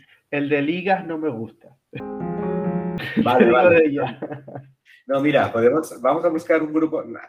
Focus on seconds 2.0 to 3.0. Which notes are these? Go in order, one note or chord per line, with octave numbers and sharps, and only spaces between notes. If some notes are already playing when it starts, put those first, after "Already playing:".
Already playing: G#3 C4
F3 G#3
G#3
F#3
F3